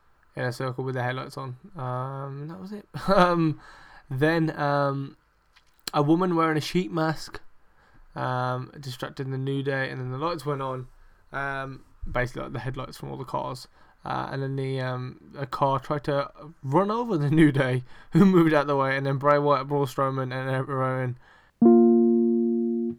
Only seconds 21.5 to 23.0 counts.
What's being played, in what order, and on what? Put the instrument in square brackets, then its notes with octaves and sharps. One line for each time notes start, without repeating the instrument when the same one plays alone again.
[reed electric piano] A#3 F4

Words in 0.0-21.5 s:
in a circle with the headlights on. Um, that was it. um, then um, a woman wearing a sheet mask um, distracted the New Day, and then the lights went on. Um, basically like the headlights from all the cars. Uh, and then the um, a car tried to run over the New Day, who moved out of the way, and then Bray Wyatt, Braun Strowman, and Eric Rowan